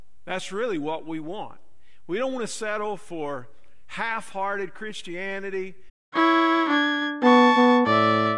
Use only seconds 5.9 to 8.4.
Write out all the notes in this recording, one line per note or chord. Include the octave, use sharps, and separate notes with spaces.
E4 C#5
D4 G#6
B3 A5 C#6
B3
A2 D5 E5